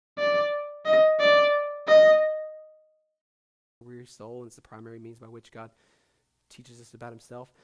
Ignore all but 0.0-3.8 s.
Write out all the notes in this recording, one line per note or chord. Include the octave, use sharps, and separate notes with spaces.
D5
D#5
D5
D#5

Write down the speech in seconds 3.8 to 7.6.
weary soul, and it's the primary means by which God teaches us about himself.